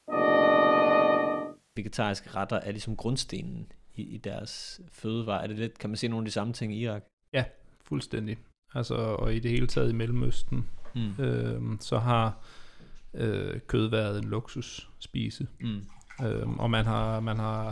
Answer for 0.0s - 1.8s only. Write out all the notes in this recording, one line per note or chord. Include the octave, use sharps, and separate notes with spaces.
F#1 D2 B2 D4 D5 D#5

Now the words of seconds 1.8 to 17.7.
vegetariske retter er ligesom grundstenen i, i deres fødevare. Er det lidt, kan man se nogle af de samme ting i Irak? fuldstændig. Altså, og i det hele taget i Mellemøsten, Mm. øhm, så har øh, kød været en luksus spise. Mm. Øhm, og man har, man har